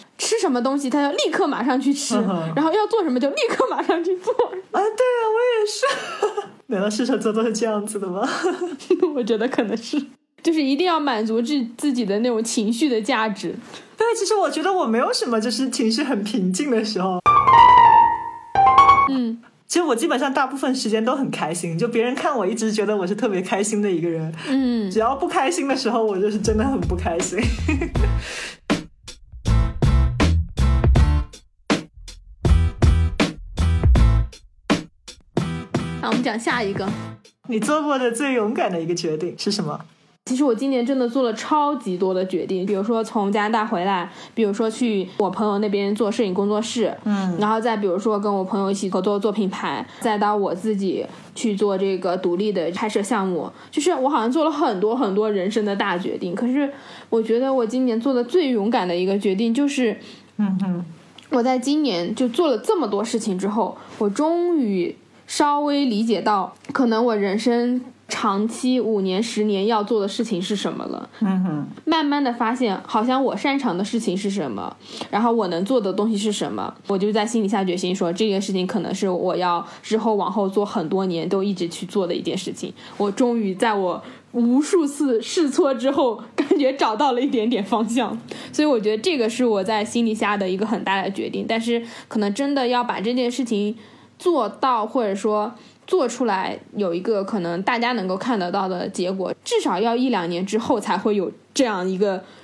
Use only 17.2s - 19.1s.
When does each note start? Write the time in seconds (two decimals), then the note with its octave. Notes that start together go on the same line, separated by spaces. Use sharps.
17.26 D6
17.36 C#6
17.47 C6
17.53 A#5
17.58 B5
17.69 B5
17.77 A#5
17.85 A5
17.92 A#5
18.55 G5
18.66 C6
18.78 C#6
18.89 C#6